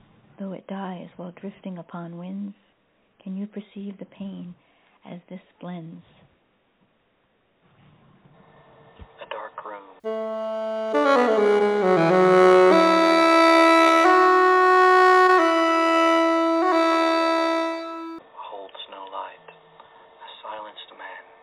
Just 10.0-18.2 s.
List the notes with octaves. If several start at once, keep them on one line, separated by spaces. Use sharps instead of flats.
A3
D4
C#4
B3
A3
G#3
G#3
F#3
E3
F#3
E4
F#4
F#4
E4
F#4
E4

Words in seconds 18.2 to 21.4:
holds no light. A silenced man